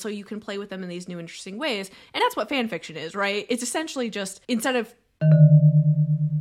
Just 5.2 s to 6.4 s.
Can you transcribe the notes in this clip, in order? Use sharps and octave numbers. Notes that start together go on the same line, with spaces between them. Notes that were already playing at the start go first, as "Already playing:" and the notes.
D#3
D3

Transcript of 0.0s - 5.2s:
so you can play with them in these new interesting ways. And that's what fan fiction is, right? It's essentially just instead of